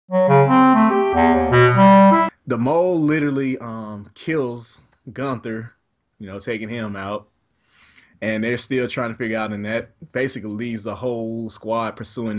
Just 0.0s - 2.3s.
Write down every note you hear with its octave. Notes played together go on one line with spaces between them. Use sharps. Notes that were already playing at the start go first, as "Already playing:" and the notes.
F#3
C#3
C4
A3
G4
E2
D#2
B2
G3
E4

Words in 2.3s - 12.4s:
The mole literally um kills Gunther, you know, taking him out. And they're still trying to figure out, and that basically leaves the whole squad pursuing